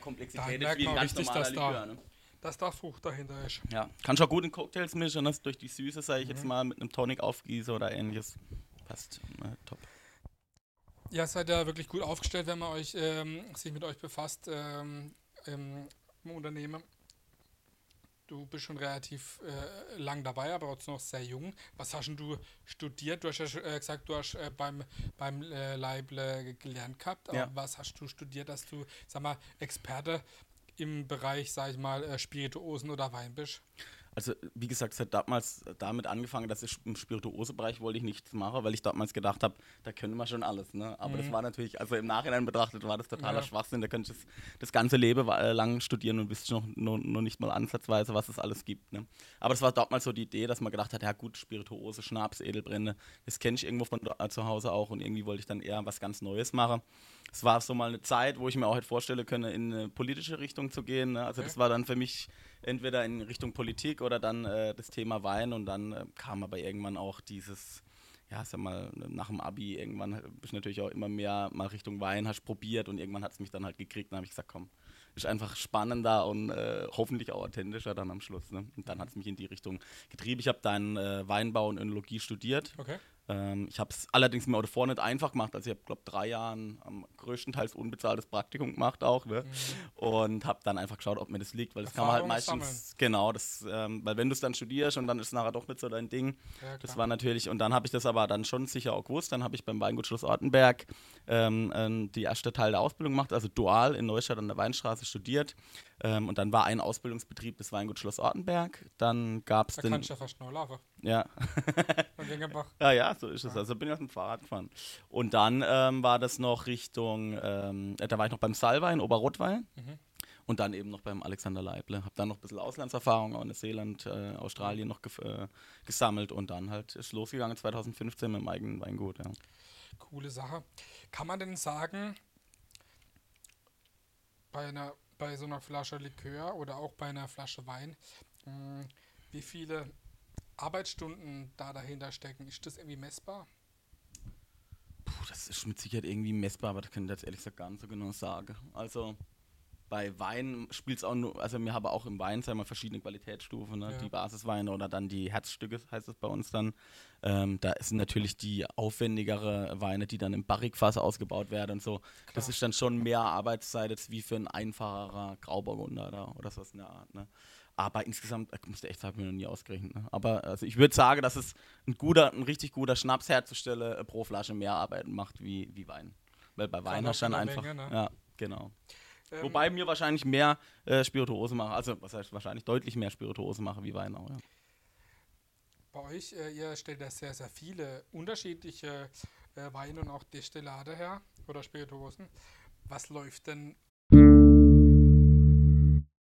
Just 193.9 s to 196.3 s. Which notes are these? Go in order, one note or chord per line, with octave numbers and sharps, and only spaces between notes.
D2 D3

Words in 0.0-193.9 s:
Da Komplexität merkt wie ein ganz richtig, normaler dass da- Likör. Ne? Dass da Frucht dahinter ist. Ja, kannst auch gut in Cocktails mischen, das durch die Süße, sage ich Mhm. jetzt mal, mit einem Tonic aufgieße oder ähnliches. Passt, äh, top. Ja, seid ja wirklich gut aufgestellt, wenn man euch, ähm, sich mit euch befasst ähm, im, im Unternehmen. Du bist schon relativ äh, lang dabei, aber trotzdem noch sehr jung. Was hast du studiert? Du hast ja schon, äh, gesagt, du hast äh, beim, beim äh, Leible gelernt gehabt. Aber Ja. was hast du studiert, dass du, sag mal, Experte im Bereich, sag ich mal, äh, Spirituosen oder Wein bist? Also, wie gesagt, es hat damals damit angefangen, dass ich im Spirituose-Bereich wollte ich nichts machen, weil ich damals gedacht habe, da können wir schon alles. Ne? Aber das war natürlich, also im Nachhinein betrachtet, war das totaler Ja. Schwachsinn. Da könnte ich das, das ganze Leben äh, lang studieren und wisst noch, noch, noch nicht mal ansatzweise, was es alles gibt. Ne? Aber das war damals so die Idee, dass man gedacht hat, ja gut, Spirituose, Schnaps, Edelbrände, das kenne ich irgendwo von äh, zu Hause auch und irgendwie wollte ich dann eher was ganz Neues machen. Es war so mal eine Zeit, wo ich mir auch hätte vorstellen können, in eine politische Richtung zu gehen. Ne? Also Okay. das war dann für mich entweder in Richtung Politik oder dann äh, das Thema Wein und dann äh, kam aber irgendwann auch dieses, ja, sag mal, nach dem Abi, irgendwann bist du natürlich auch immer mehr mal Richtung Wein, hast probiert und irgendwann hat es mich dann halt gekriegt und habe ich gesagt, komm, ist einfach spannender und äh, hoffentlich auch authentischer dann am Schluss. Ne? Und dann hat es mich in die Richtung getrieben. Ich habe dann äh, Weinbau und Önologie studiert. Okay. Ähm, ich habe es allerdings mir auch davor nicht einfach gemacht. Also ich habe, glaube drei Jahren am größtenteils unbezahltes Praktikum gemacht auch. Ne? Und habe dann einfach geschaut, ob mir das liegt, weil das kann man halt Mhm. Erfahrung meistens, genau, das, ähm, weil wenn du es dann studierst und dann ist es nachher doch nicht so dein Ding. Ja, Das war natürlich, und dann habe ich das aber dann schon sicher auch gewusst. Dann habe ich beim Weingut Schloss Ortenberg ähm, ähm, die erste Teil der Ausbildung gemacht, also dual in Neustadt an der Weinstraße studiert. Ähm, und dann war ein Ausbildungsbetrieb das Weingut Schloss Ortenberg. Dann gab es Da den. kann ich ja fast noch laufen. Ja, Dann ging einfach. ja, ja, so ist es. Also bin ich auf dem Fahrrad gefahren. Und dann ähm, war das noch Richtung, ähm, äh, da war ich noch beim Salwein, Oberrotwein. Mhm. Und dann eben noch beim Alexander Leible. Hab dann noch ein bisschen Auslandserfahrung, auch Neuseeland, äh, Australien noch äh, gesammelt. Und dann halt ist losgegangen 2015 mit dem eigenen Weingut. Ja. Coole Sache. Kann man denn sagen, bei, einer, bei so einer Flasche Likör oder auch bei einer Flasche Wein, mh, wie viele Arbeitsstunden da dahinter stecken? Ist das irgendwie messbar? Puh, das ist mit Sicherheit irgendwie messbar, aber das kann ich jetzt ehrlich gesagt gar nicht so genau sagen. Also bei Wein spielt es auch nur, also wir haben auch im Wein sagen wir, verschiedene Qualitätsstufen, ne? Ja. die Basisweine oder dann die Herzstücke, heißt es bei uns dann. Ähm, da sind natürlich die aufwendigere Weine, die dann im Barrikfass ausgebaut werden und so. Das Klar. ist dann schon mehr Arbeitszeit jetzt wie für ein einfacherer Grauburgunder oder, oder sowas in der Art. Ne? Aber insgesamt, ich musste echt sagen, ich mir noch nie ausgerechnet. Ne? Aber also ich würde sagen, dass es ein guter, ein richtig guter Schnaps herzustellen äh, pro Flasche mehr Arbeit macht wie, wie Wein. Weil bei Wein hast du dann einfach. Menge, ne? Ja, genau. Ähm, Wobei mir wahrscheinlich mehr äh, Spirituose mache, also was heißt wahrscheinlich deutlich mehr Spirituose mache wie Wein auch. Ja. Bei euch, äh, ihr stellt ja sehr, sehr viele unterschiedliche äh, Weine und auch Destillate her. oder Spirituosen. Was läuft denn